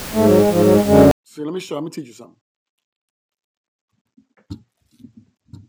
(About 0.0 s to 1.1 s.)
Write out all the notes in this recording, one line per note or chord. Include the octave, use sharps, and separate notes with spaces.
G#2 A3
F#3
G#3
G#2 F3
F#3
G#3
F#2 D3 G#3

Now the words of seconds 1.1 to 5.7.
See, let me show let me teach you something.